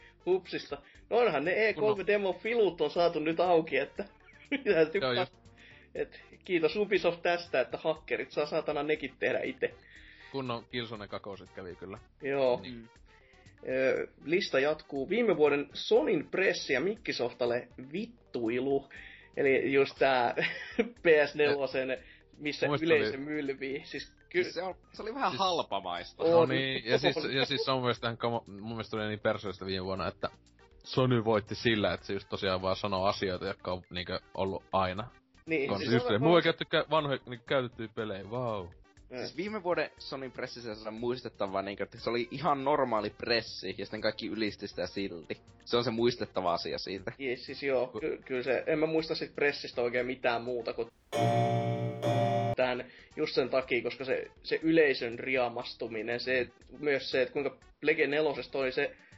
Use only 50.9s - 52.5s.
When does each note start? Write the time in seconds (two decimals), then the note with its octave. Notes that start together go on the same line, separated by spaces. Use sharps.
51.13 B1 A#2 F3 A4
52.03 C2 A#2 F3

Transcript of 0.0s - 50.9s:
Hupsista. No onhan ne E3-demo-filut on saatu nyt auki, että... Joo, just. et, kiitos Ubisoft tästä, että hakkerit saa saatana nekin tehdä itse. Kunnon Killzone kakoset kävi kyllä. Joo. Mm. Ö, lista jatkuu. Viime vuoden Sonin pressi ja Mikkisoftalle vittuilu. Eli just tää PS4, missä Muistan, yleisö oli- mylvii. Siis Kyllä kyllä... se, on, se oli vähän Siis- siis... halpamaista. On. No niin, ja siis, on. ja siis se on mun mielestä, ihan kamo, mun mielestä oli niin persoista viime vuonna, että Sony voitti sillä, että se just tosiaan vaan sanoo asioita, jotka on niinkö ollut aina. Niin, Kon, siis siis just on- se, mulla ei käytetty kä- vanhoja niinku käytettyjä pelejä, wow. Siis viime vuoden Sonin pressissä se on muistettavaa, niin että se oli ihan normaali pressi, ja sitten kaikki ylisti sitä silti. Se on se muistettava asia siitä. Yes, siis joo, ky- kyllä se, en mä muista sit pressistä oikein mitään muuta kuin